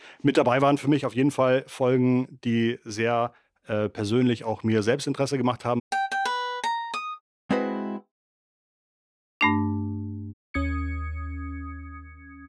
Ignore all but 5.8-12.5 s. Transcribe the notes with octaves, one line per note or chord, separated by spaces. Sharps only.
G5
G5
B4
A#5
D#6
G#3 C4 E4 F#4 B4 C5
G2 A3 D4
D#2 C#4 D#6 G#6 C#7